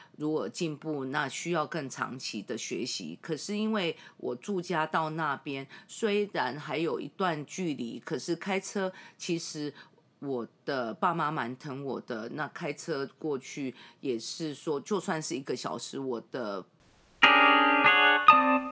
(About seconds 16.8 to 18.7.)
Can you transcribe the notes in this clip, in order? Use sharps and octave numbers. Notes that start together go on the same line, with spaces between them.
C#4 D4 G4 G#4 A#4
D4 G#4 C#5 F#5
C4 D5 A5 D#6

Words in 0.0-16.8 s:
如果进步，那需要更长期的学习。可是因为我住家到那边，虽然还有一段距离，可是开车其实我的爸妈蛮疼我的。那开车过去也是说，就算是一个小时，我的。